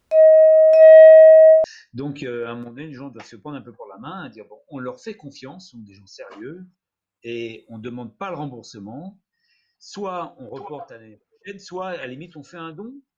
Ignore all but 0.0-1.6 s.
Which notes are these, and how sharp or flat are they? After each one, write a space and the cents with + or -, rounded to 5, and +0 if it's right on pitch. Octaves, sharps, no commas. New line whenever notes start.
D#5 +25
D#5 +35